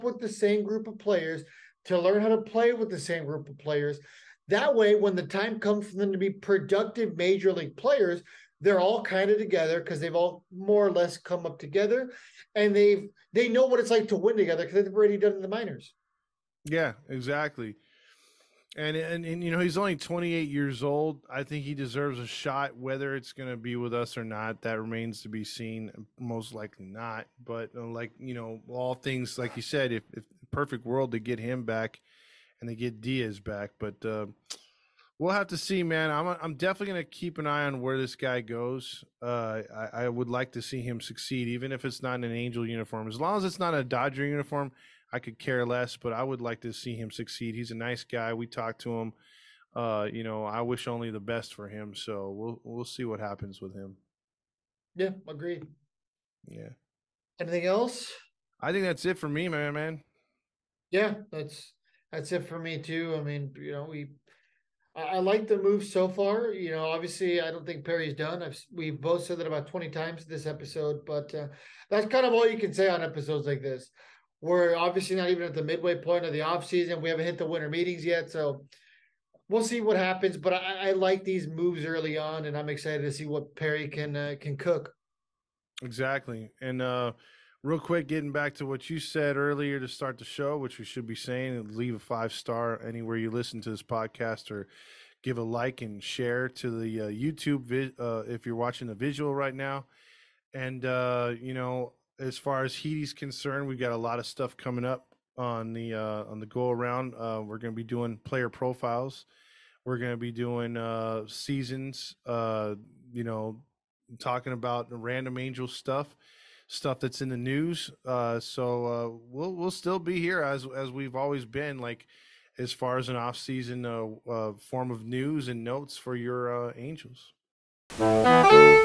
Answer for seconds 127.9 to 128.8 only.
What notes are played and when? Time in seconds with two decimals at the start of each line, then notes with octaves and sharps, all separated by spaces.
128.00 A2
128.24 E3 B3
128.44 G4
128.50 D2 A4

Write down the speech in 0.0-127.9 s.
with the same group of players to learn how to play with the same group of players. That way, when the time comes for them to be productive major league players, they're all kind of together because they've all more or less come up together, and they've they know what it's like to win together because they've already done in the minors. Yeah, exactly. And, and and you know he's only 28 years old. I think he deserves a shot. Whether it's going to be with us or not, that remains to be seen. Most likely not. But uh, like you know, all things like you said, if, if perfect world to get him back, and they get Diaz back, but uh, we'll have to see, man. I'm I'm definitely going to keep an eye on where this guy goes. Uh, I, I would like to see him succeed, even if it's not in an Angel uniform. As long as it's not a Dodger uniform, I could care less, but I would like to see him succeed. He's a nice guy. We talked to him. Uh, you know, I wish only the best for him. So we'll we'll see what happens with him. Yeah, agreed. Yeah. Anything else? I think that's it for me, man. Man. Yeah, that's that's it for me too. I mean, you know, we I, I like the move so far. You know, obviously, I don't think Perry's done. I've we've both said that about twenty times this episode, but uh, that's kind of all you can say on episodes like this. We're obviously not even at the midway point of the offseason. We haven't hit the winter meetings yet. So we'll see what happens. But I, I like these moves early on, and I'm excited to see what Perry can uh, can cook. Exactly. And uh, real quick, getting back to what you said earlier to start the show, which we should be saying, leave a five star anywhere you listen to this podcast or give a like and share to the uh, YouTube vi- uh, if you're watching the visual right now. And uh, you know, as far as Heaty's concerned, we've got a lot of stuff coming up on the uh, on the go around. Uh, we're going to be doing player profiles. We're going to be doing uh, seasons. Uh, you know, talking about random angel stuff, stuff that's in the news. Uh, so uh, we'll we'll still be here as as we've always been. Like as far as an off season uh, uh, form of news and notes for your uh, angels.